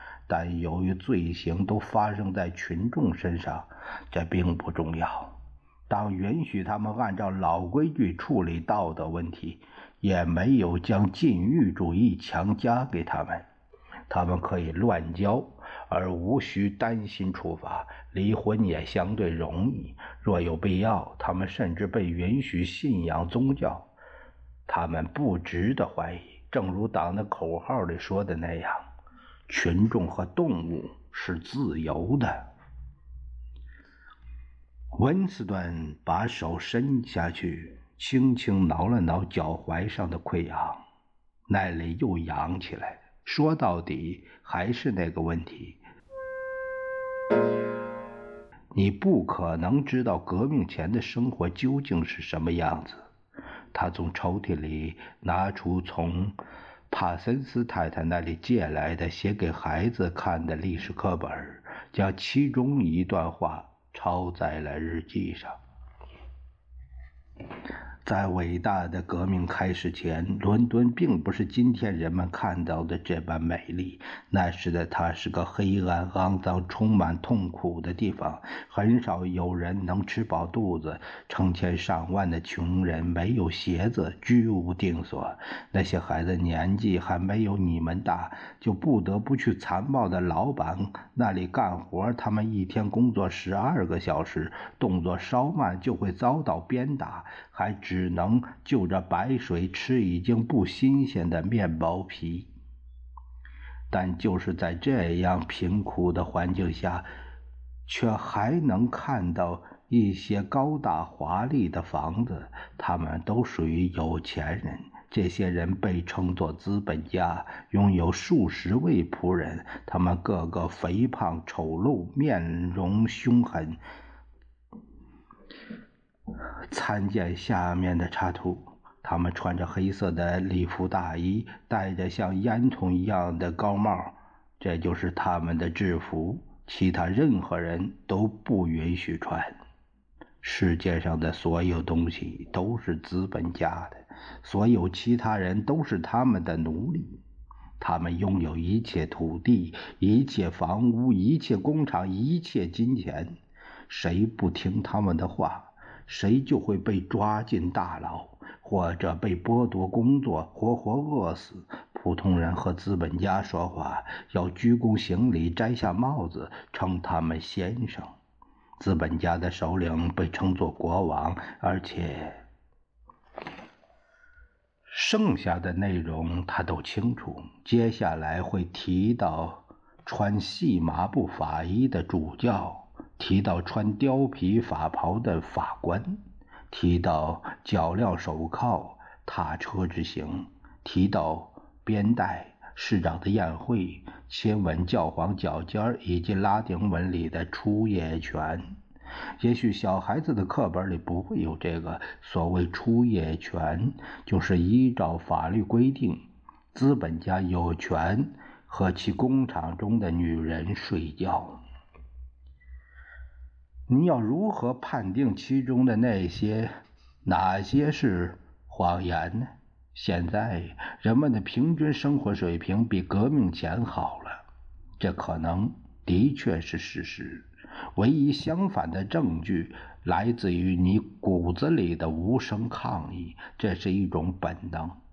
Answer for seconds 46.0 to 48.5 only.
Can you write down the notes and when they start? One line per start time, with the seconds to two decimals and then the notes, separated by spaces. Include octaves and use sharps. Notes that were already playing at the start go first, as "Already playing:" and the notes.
46.11 C5
47.30 A#2 G#3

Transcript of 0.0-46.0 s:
但由于罪行都发生在群众身上，这并不重要。当允许他们按照老规矩处理道德问题，也没有将禁欲主义强加给他们。他们可以乱交，而无需担心处罚。离婚也相对容易。若有必要，他们甚至被允许信仰宗教。他们不值得怀疑。正如党的口号里说的那样：“群众和动物是自由的。”温斯顿把手伸下去，轻轻挠了挠脚踝上的溃疡，那里又痒起来。说到底，还是那个问题：